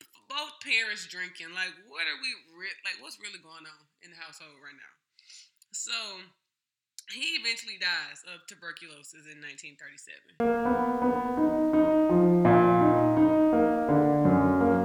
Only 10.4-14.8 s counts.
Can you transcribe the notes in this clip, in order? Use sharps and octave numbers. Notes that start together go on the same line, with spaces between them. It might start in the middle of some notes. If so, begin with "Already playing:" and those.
Already playing: A#3
B3
B3
D#4
D#4
F3
A#2
D#4
D#4
A#3
D3
F#2
A#3